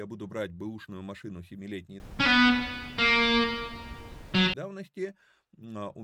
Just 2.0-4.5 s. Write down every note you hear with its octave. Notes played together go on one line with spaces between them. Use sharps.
C#4
B3
A#3
F#3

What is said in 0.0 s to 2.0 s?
я буду брать бэушную машину 7-летней